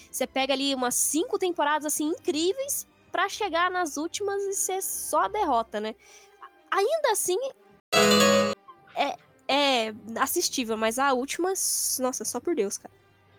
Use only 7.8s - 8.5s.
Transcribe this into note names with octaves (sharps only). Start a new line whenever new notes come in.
G#2 E3 G#3 E5
D#5
D5
C#5 D#5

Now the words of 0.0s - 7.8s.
Você pega ali umas cinco temporadas, assim, incríveis, pra chegar nas últimas e ser só derrota, né? Ainda assim,